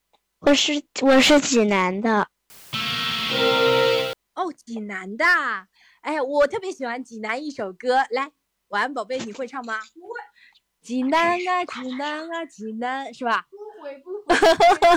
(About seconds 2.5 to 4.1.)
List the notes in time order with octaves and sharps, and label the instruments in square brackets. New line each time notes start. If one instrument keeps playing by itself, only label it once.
[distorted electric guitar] A3 A#3
[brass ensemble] C2 C4 A#4 [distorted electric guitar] G4 E5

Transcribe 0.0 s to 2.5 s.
我是我是济南的。